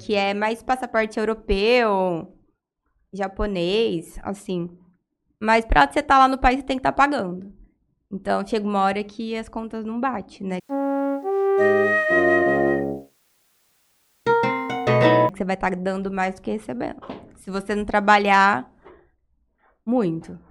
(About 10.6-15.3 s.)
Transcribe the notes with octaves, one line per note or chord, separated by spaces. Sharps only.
C#4
G4
G#2 D#5
F#2 F4
C#2
A#4
C4
F#5
B2 A3 D#5
F#3 B3 D#4 E4